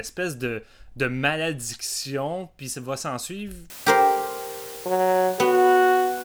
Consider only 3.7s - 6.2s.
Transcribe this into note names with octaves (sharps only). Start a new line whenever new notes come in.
G4 A#4 C5
F#3
B3 F#4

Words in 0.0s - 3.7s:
espèce de, de malédiction, puis ça va s'en suivre